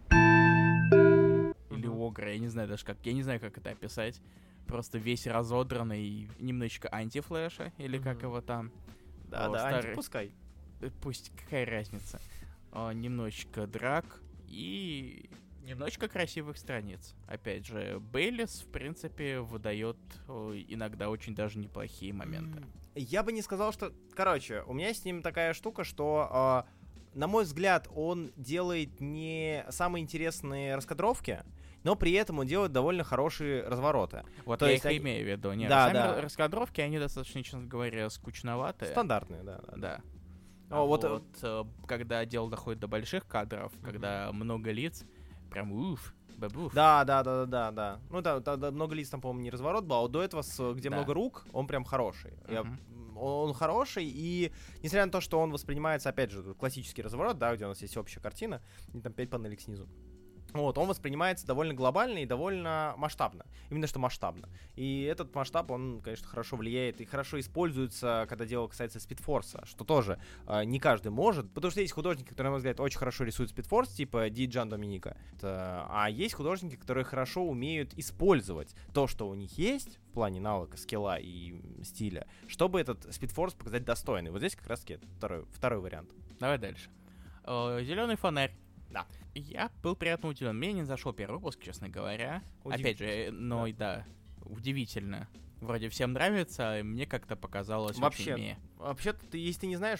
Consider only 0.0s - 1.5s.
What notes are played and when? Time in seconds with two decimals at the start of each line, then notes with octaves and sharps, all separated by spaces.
0.11 A#2 E3 E4 A5 G6 E7
0.92 E4 G4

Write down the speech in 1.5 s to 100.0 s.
Или Мгм. огра, я не знаю даже как. Я не знаю, как это описать. Просто весь разодранный, немножечко антифлэша, или как Мгм. его там. Да, О, да, старый. Анти, пускай. Э, Пусть, какая разница. А, немножечко драк и немножечко красивых страниц. Опять же, Бейлис, в принципе, выдает о, иногда очень даже неплохие моменты. Я бы не сказал, что... Короче, у меня с ним такая штука, что, э, на мой взгляд, он делает не самые интересные раскадровки, но при этом он делает довольно хорошие развороты. Вот То я есть их они- имею в виду. Нет, Да, сами да. ра- раскадровки, они достаточно, честно говоря, скучноватые. Стандартные, да. да. Да. А А вот, вот, э, э, когда дело доходит до больших кадров, когда много лиц, прям уф, бабуф. Да, да, да, да, да, да. Ну да, да, да, много лиц там, по-моему, не разворот был, а вот до этого, с, где Да. много рук, он прям хороший. Я- Мгм. он, он хороший, и несмотря на то, что он воспринимается, опять же, классический разворот, да, где у нас есть общая картина, и там 5 панелек снизу. Вот, он воспринимается довольно глобально и довольно масштабно. Именно что масштабно. И этот масштаб, он, конечно, хорошо влияет и хорошо используется, когда дело касается спидфорса, что тоже э, не каждый может. Потому что есть художники, которые, на мой взгляд, очень хорошо рисуют спидфорс, типа Ди Джан Доминика. Это, а есть художники, которые хорошо умеют использовать то, что у них есть, в плане навыка, скилла и стиля, чтобы этот спидфорс показать достойный. Вот здесь как раз-таки второй, второй вариант. Давай дальше. Зеленый фонарь. Да. Я был приятно удивлен. Мне не зашел первый выпуск, честно говоря. Опять же, но да. да, удивительно. Вроде всем нравится, а мне как-то показалось Вообще, очень Вообще, ты, если ты не знаешь,